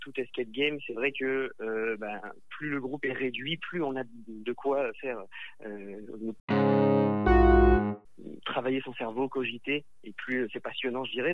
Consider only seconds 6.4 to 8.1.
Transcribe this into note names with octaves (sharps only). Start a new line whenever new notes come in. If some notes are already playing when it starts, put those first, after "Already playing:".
G#2 C#3
A#1 F4 F#4